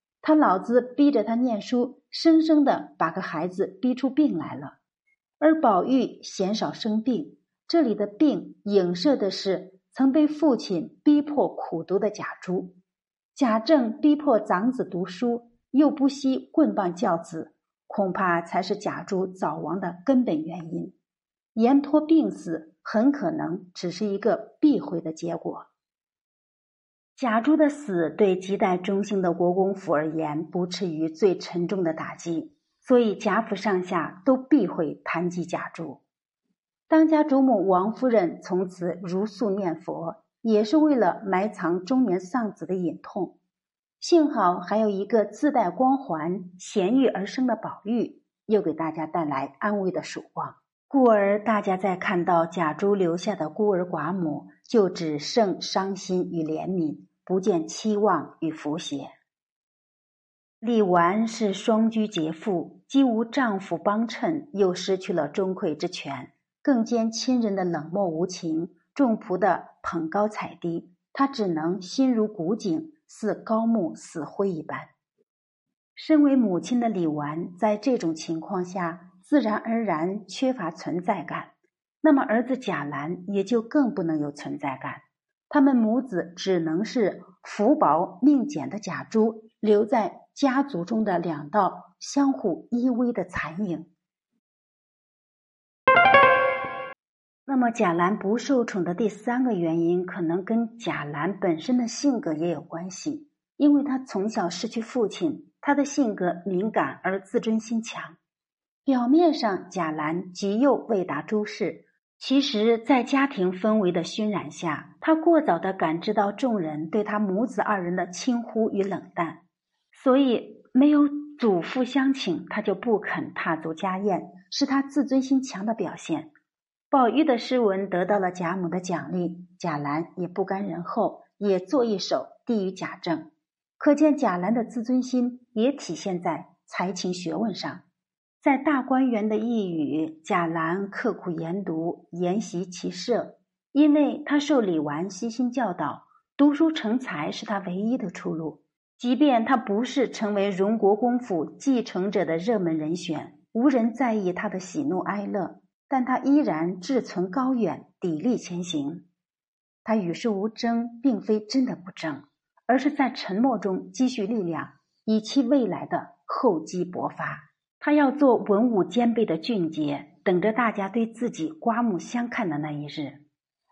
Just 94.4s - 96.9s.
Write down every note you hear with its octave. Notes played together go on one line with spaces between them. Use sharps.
C5
F5
G5
C#5
C5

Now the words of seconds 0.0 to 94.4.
：“他老子逼着他念书，生生的把个孩子逼出病来了。”而宝玉鲜少生病，这里的病影射的是曾被父亲逼迫苦读的贾珠。贾政逼迫长子读书，又不惜棍棒教子。恐怕才是贾珠早亡的根本原因，延拖病死很可能只是一个避讳的结果。贾珠的死对亟待中兴的国公府而言，不至于最沉重的打击，所以贾府上下都避讳谈及贾珠。当家主母王夫人从此如素念佛，也是为了埋藏中年丧子的隐痛。幸好还有一个自带光环、贤育而生的宝玉，又给大家带来安慰的曙光。故而大家在看到贾珠留下的孤儿寡母，就只剩伤心与怜悯，不见期望与福谐。李纨是双居结妇，既无丈夫帮衬，又失去了钟馗之权，更兼亲人的冷漠无情，众仆的捧高踩低，她只能心如古井。似高木死灰一般。身为母亲的李纨，在这种情况下，自然而然缺乏存在感。那么，儿子贾兰也就更不能有存在感。他们母子只能是福薄命简的贾珠留在家族中的两道相互依偎的残影。